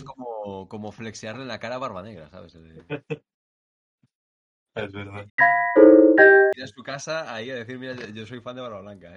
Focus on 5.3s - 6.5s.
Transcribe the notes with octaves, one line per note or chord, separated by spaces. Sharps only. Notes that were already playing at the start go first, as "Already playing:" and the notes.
F5 B5 G#6 A#6 B6
D#4 E4 G#4 A4 C5 C#5
G4 D#5 G5 G6 G#6 A#6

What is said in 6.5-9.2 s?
Ir a su casa ahí a decir, mira, yo, soy fan de Barba Blanca.